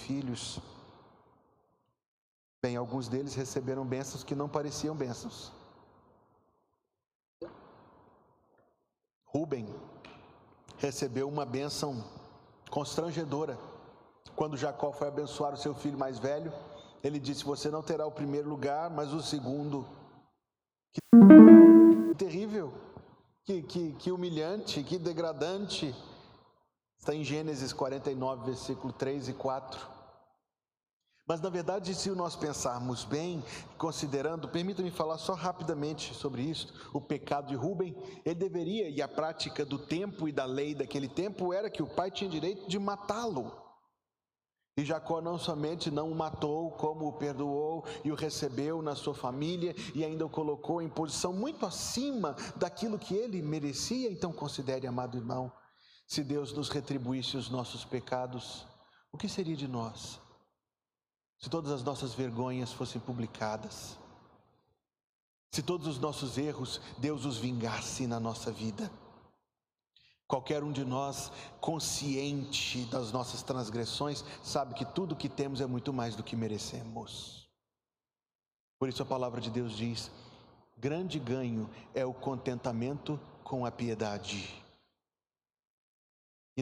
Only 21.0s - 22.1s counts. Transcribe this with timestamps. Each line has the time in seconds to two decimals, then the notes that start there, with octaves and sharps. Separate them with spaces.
21.13 A#3
21.22 G3
21.30 D#4
21.39 A3
21.47 E4